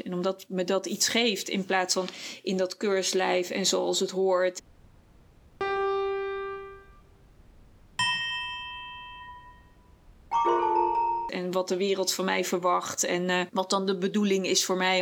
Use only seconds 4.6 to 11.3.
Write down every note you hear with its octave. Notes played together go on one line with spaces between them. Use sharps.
G4
B5 A#6 E7 G7
G5 A#5 C#6 D6
F4 G#4 A#4 C5 E5 C6
A4 A5
A#5
A#5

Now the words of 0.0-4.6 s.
En omdat me dat iets geeft. In plaats van in dat keurslijf en zoals het hoort.